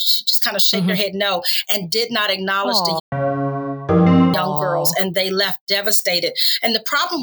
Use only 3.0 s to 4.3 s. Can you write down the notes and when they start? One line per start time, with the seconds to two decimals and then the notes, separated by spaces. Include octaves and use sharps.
3.12 C#3
3.89 G2 F3 E4 A#4
4.06 C4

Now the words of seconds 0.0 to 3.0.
She just kind of shake mm-hmm. her head no, and did not acknowledge Aww. the